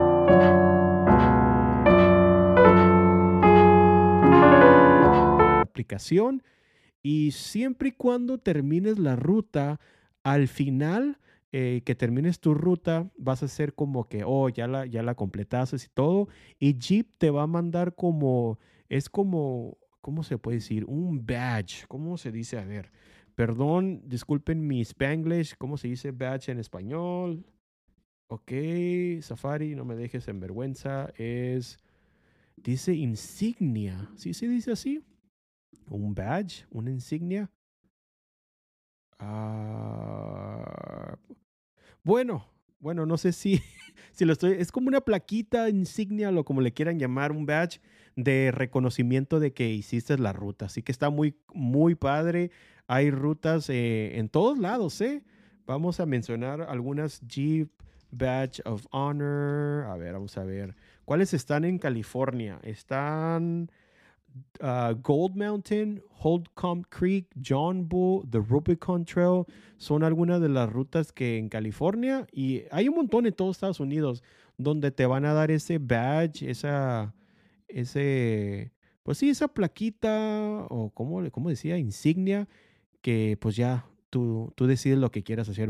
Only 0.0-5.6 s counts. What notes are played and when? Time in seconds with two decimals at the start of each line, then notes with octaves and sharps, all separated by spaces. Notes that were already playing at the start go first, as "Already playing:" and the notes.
Already playing: F2 D3 F3 D5
0.28 F#2 D3 F3 C#5
1.07 C#2 B2
1.86 F#2 F3 D5
2.57 B4
2.65 F#2 F3 A4
3.43 F#2 F3 G#4
4.22 F2 C#3 F3 G#4
4.32 F4
4.42 D4
4.52 C#5
4.61 B4
5.00 D2 D3 F3
5.39 A4